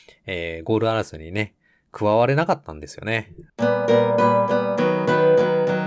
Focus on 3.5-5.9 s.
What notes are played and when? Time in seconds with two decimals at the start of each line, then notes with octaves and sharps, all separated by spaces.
3.59 A#2 G3 B3
3.88 A#2 G3 B3 A#4
4.18 A#2 G3 B3 B4
4.48 A#2 G3 B3
4.78 D#3 F#3 B3
5.07 D#3 F#3 B3 B4
5.37 D#3 F#3 B3
5.67 D#3 F#3